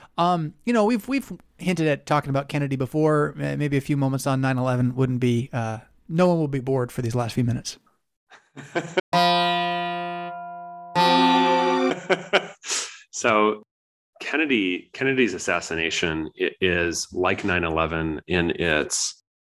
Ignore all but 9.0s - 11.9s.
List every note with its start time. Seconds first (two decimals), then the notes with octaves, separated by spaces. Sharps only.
9.13 F3 F5 B5
10.96 F3 C4 F#4 A5 D6